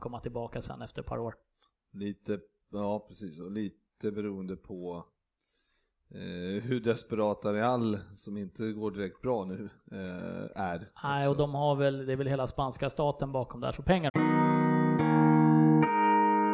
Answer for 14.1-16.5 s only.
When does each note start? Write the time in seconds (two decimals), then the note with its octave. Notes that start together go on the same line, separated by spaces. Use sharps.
14.16 D#3 F#3 B3 D#4
14.99 D#3 A#3 C#4
15.83 G#3 D#4 A#4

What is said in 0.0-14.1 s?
komma tillbaka sen efter ett par år. Lite, ja precis, och lite beroende på eh, hur desperata Real, som inte går direkt bra nu, eh, är. Nej, och de har väl, det är väl hela spanska staten bakom där, så pengar